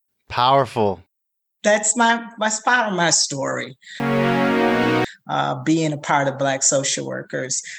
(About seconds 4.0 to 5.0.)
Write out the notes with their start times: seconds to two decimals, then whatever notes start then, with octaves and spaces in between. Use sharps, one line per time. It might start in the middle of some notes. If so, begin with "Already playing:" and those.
Already playing: C#3 F#3 A#3 C#4
4.33 B2 A#3 D#4 F#4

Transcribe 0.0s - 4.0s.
Powerful. That's my my part of my story,